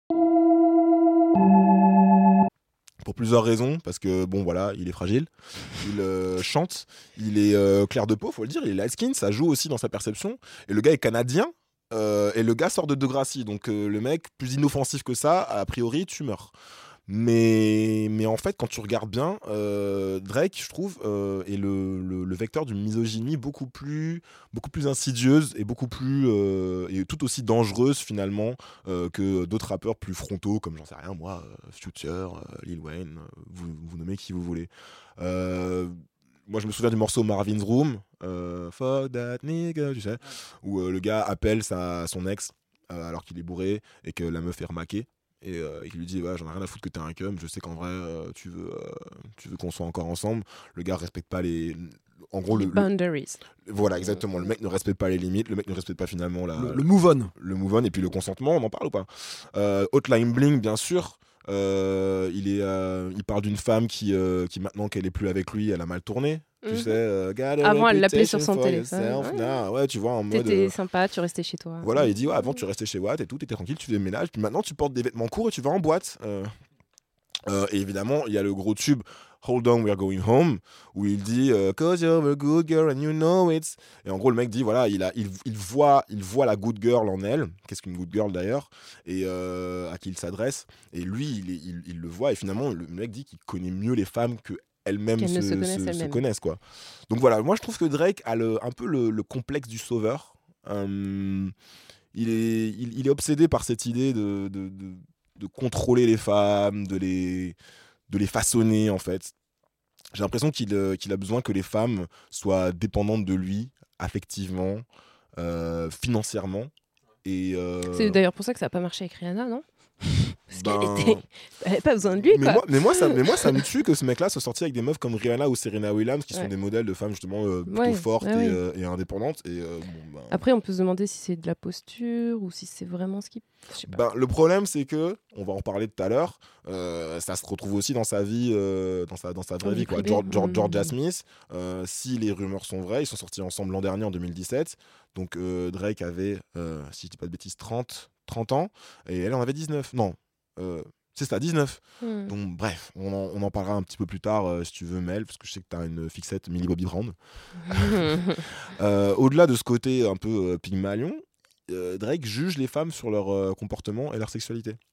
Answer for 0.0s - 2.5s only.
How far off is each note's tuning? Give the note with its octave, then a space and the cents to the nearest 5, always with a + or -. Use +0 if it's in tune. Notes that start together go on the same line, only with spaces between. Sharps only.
E4 +0 F5 -30
G3 -25 F5 +0 A5 -40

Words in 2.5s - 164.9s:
pour plusieurs raisons. Parce que, bon, voilà, il est fragile, il euh, chante, il est euh, clair de peau, faut le dire, il est light skin, ça joue aussi dans sa perception. Et le gars est canadien. euh, et le gars sort de Degrassi, donc le mec plus inoffensif que ça, a priori tu meurs. Mais, mais en fait, quand tu regardes bien, euh, Drake, je trouve, euh, est le, le- le vecteur d'une misogynie beaucoup plus, beaucoup plus insidieuse et beaucoup plus euh, et tout aussi dangereuse finalement que d'autres rappeurs plus frontaux, comme j'en sais rien moi, Future, Lil Wayne, vous, vous nommez qui vous voulez. Moi, je me souviens du morceau Marvin's Room, Fuck that nigga, tu sais, où le gars appelle sa, son ex alors qu'il est bourré et que la meuf est remaquée. Et euh, il lui dit ouais, j'en ai rien à foutre que t'es un cum je sais qu'en vrai euh, tu veux euh, tu veux qu'on soit encore ensemble. Le gars respecte pas les en gros Les le, le- boundaries. voilà exactement. Le mec ne respecte pas les limites le mec ne respecte pas finalement la Le- le move on. le move on et puis le consentement on en parle ou pas? Euh, Hotline Bling bien sûr. Euh, il est euh, il parle d'une femme qui euh, qui maintenant qu'elle est plus avec lui elle a mal tourné tu Mhm. sais euh, Avant, elle l'appelait sur son téléphone. yourself. Ouais. Tu vois en mode T'étais euh, sympa, tu restais chez toi. voilà, il dit ouais, avant tu restais chez Watt et tout, t'étais tranquille, tu faisais le ménage, puis maintenant tu portes des vêtements courts et tu vas en boîte. Euh, euh, et évidemment, il y a le gros tube Hold on, we're going home, où il dit euh, Cause you're a good girl and you know it. Et en gros, le mec dit voilà, il, a, il, il voit, il voit la good girl en elle, qu'est-ce qu'une good girl d'ailleurs, et euh, à qui il s'adresse. Et lui, il, il le voit, et finalement, le mec dit qu'il connaît mieux les femmes que elles-mêmes se, connaissent se- se elles-mêmes. connaissent, quoi. Donc voilà, moi je trouve que Drake a le, un peu le, le complexe du sauveur. Euh, il, est, il, il est obsédé par cette idée de, de, de- de contrôler les femmes, de les, de les façonner en fait. J'ai l'impression qu'il euh, qu'il a besoin que les femmes soient dépendantes de lui, affectivement, euh, financièrement. Euh, C'est d'ailleurs pour ça que ça n'a pas marché avec Rihanna, non? Parce ben, qu'elle était... elle avait pas besoin de lui, mais quoi. moi, mais, moi, ça, mais moi, ça me tue que ce mec-là soit sorti avec des meufs comme Rihanna ou Serena Williams, qui sont des modèles de femmes justement euh, plutôt Ouais, fortes ouais, et, ouais. euh, et indépendantes. Et, euh, bon, ben, Après, on peut se demander si c'est de la posture ou si c'est vraiment ce qui. Ben, le problème, c'est que, on va en parler tout à l'heure, euh, ça se retrouve aussi dans sa vie, dans, sa, dans sa vraie vie. vie Quoi. George, George- Mm. Georgia Smith, si les rumeurs sont vraies, ils sont sortis ensemble l'an dernier, en 2017. Donc Drake avait, si je dis pas de bêtises, 30, 30 ans, et elle en avait 19. Non, euh, c'est ça, 19. Hmm. Donc bref, on en, on en parlera un petit peu plus tard, euh, si tu veux, Mel, parce que je sais que tu as une fixette Millie Bobby Brown. Euh, Au-delà de ce côté un peu Pygmalion, Drake juge les femmes sur leur comportement et leur sexualité.